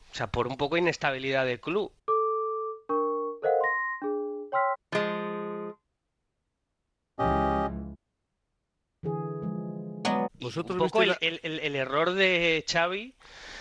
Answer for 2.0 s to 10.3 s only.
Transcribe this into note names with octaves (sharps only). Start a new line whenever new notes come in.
A4 D6
D4 A#4 C#6
A4 A#4 C5 D#5 F5 F#5
C6 A#6
D4 G#4
C#5 G5 C6 E6 F6 B6
F3 G#3
C#2 E3 F3 C#4 G4 D#5
D3 E3 G#4
F3 G#3
F#3 G#3 B3 D5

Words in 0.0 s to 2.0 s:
O sea, por un poco de inestabilidad de club.